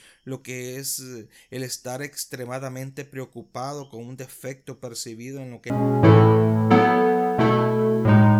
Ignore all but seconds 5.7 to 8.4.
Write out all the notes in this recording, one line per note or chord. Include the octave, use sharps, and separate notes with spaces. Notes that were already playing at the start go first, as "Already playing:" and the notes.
Already playing: B2 G#3 C#4 G#4
A2 E3 A3 E4 A4
F#3 B3 E4 A4
B2 A3 E4 A4
A2 G#3 D#4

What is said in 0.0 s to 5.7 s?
lo que es eh, el estar extremadamente preocupado con un defecto percibido en lo que